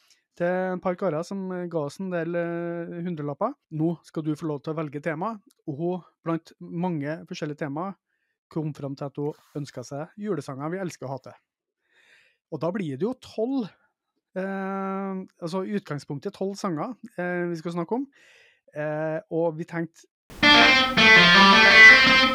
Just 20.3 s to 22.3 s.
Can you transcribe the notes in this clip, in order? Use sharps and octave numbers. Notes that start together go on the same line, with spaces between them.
D4
A#3
C4
A3
F3
G3
A3
G3
A3
C4
C4